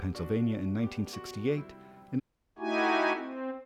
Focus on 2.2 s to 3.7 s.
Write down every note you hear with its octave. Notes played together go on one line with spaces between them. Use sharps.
A3 D#4 E4 F#4 G4 G#5
C4